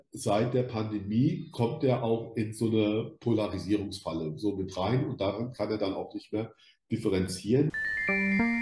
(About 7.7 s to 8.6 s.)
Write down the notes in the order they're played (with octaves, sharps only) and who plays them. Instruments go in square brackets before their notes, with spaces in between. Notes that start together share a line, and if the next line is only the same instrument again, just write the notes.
[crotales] A6
A#6
C7
[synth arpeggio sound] G3 [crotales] D7
[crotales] C7
[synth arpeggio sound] A#3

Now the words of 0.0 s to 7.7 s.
seit der Pandemie kommt er auch in so eine Polarisierungsfalle so mit rein und daran kann er dann auch nicht mehr differenzieren.